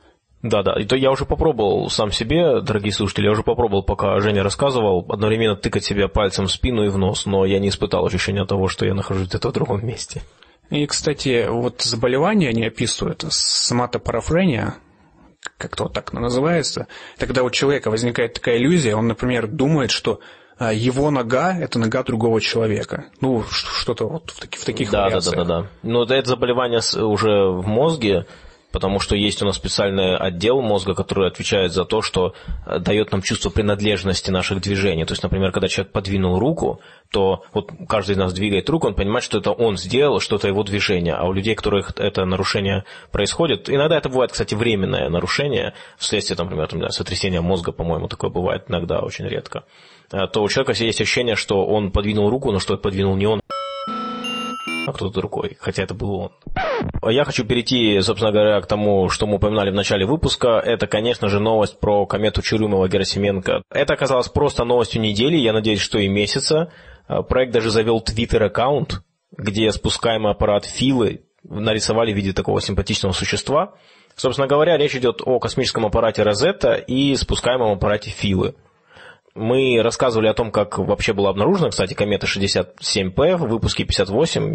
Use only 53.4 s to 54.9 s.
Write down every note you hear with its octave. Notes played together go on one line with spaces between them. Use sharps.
C#5 E6
A3 B3
F7
B3 E4 D7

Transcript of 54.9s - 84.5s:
а кто-то другой, хотя это был он. Я хочу перейти, собственно говоря, к тому, что мы упоминали в начале выпуска. Это, конечно же, новость про комету Чурюмова-Герасименко. Это оказалось просто новостью недели, я надеюсь, что и месяца. Э, проект даже завел твиттер-аккаунт, где спускаемый аппарат Филы нарисовали в виде такого симпатичного существа. Собственно говоря, речь идет о космическом аппарате Розетта и спускаемом аппарате Филы. Мы рассказывали о том, как вообще была обнаружена, кстати, комета 67P в выпуске 58.